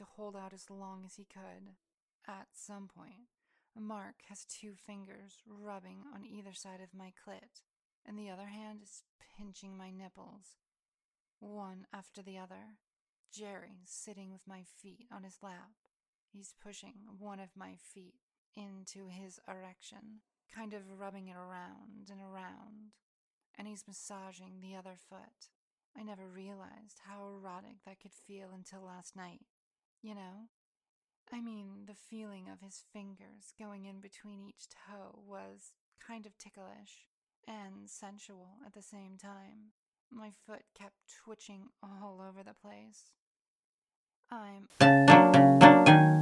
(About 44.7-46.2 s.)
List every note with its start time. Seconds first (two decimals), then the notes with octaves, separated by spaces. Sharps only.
44.80 C#3 A5
45.08 F#3 A#3 D4
45.34 C#3
45.61 F#3 A#3 D4
45.86 D#3 G#5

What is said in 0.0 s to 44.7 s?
hold out as long as he could. At some point, Mark has two fingers rubbing on either side of my clit, and the other hand is pinching my nipples, one after the other. Jerry sitting with my feet on his lap. He's pushing one of my feet into his erection, kind of rubbing it around and around, and he's massaging the other foot. I never realized how erotic that could feel until last night. You know? I mean, the feeling of his fingers going in between each toe was kind of ticklish and sensual at the same time. My foot kept twitching all over the place. I'm